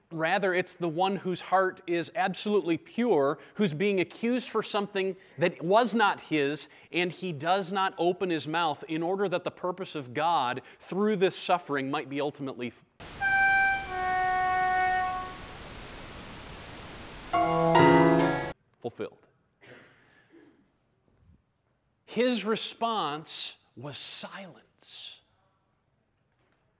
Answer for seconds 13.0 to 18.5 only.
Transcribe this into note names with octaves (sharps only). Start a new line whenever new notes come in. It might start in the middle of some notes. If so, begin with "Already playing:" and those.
G5
F#4
E3 F5 C#6
C#3 F3 A#4 A#5 B5
B2 C#4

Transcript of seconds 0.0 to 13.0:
Rather, it's the one whose heart is absolutely pure who's being accused for something that was not his, and he does not open his mouth in order that the purpose of God through this suffering might be ultimately